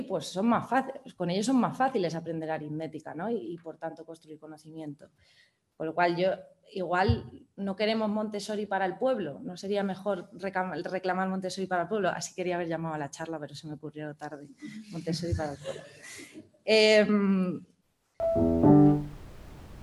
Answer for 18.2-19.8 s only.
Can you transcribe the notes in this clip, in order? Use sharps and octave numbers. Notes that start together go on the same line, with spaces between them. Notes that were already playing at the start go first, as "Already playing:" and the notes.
Already playing: E5
E2
D3 G3 D4